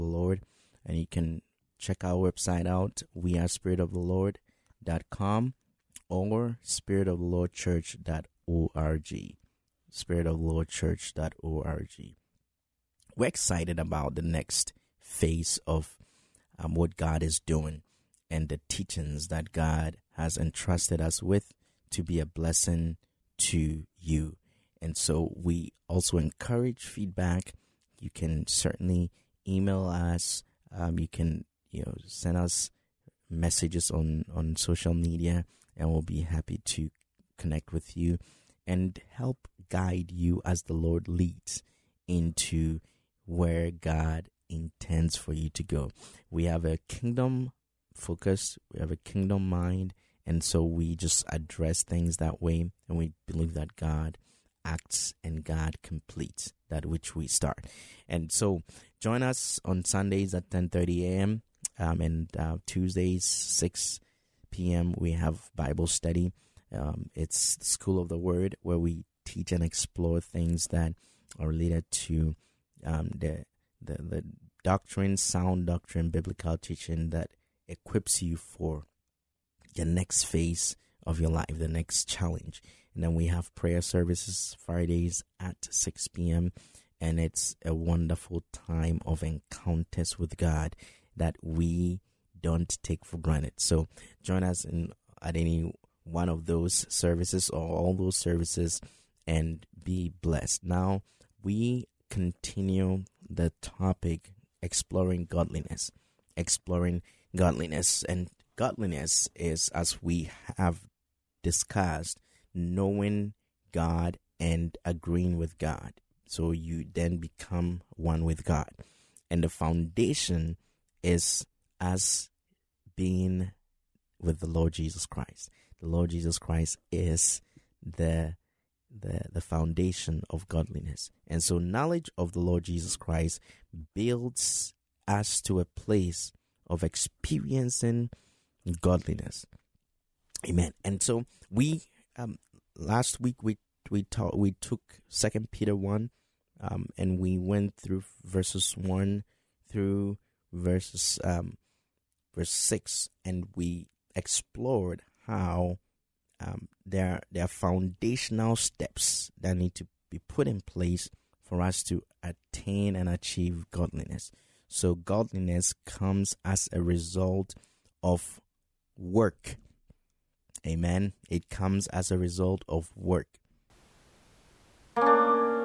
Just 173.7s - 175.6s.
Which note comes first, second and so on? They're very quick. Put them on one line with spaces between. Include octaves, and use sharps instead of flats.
A#3 C#4 D4